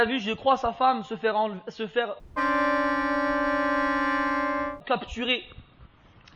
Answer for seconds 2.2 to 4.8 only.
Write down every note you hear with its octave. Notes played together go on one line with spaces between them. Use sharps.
C#4 D4 C5 D5